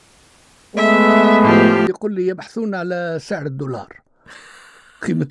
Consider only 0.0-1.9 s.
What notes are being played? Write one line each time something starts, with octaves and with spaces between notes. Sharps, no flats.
G#3 A3 B3 E5
A2 F3 G4